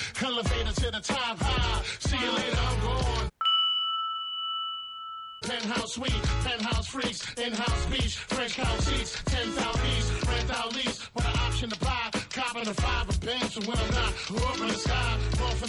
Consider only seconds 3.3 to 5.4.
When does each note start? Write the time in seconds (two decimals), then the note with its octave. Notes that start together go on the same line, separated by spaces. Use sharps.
3.41 E6 F#7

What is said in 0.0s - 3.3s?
Elevator to the top high. See you later, I'm gone.